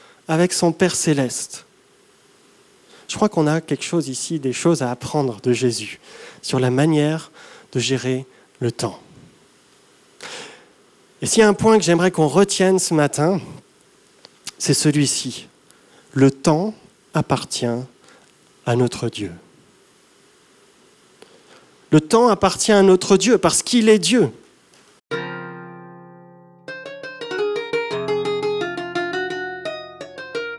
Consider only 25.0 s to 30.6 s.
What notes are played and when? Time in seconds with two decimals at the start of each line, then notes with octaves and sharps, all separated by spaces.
25.11 C#3 F3 C4 A#4
26.68 C5
26.86 C#5
27.03 C5
27.21 A#4
27.31 F#4
27.38 G#4
27.56 A#4
27.73 A#4
27.91 F2 C3 G#4
28.08 G#4
28.25 G#4
28.42 G#4
28.61 F4
28.77 F4
28.95 F4
29.13 F#4
29.30 F#4
29.65 D#5
30.01 C#5
30.18 C5
30.35 A#4